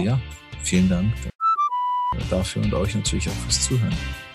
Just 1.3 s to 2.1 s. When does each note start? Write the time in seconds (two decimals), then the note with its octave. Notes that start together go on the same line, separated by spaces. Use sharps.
1.42 E6
1.57 D6
1.70 B5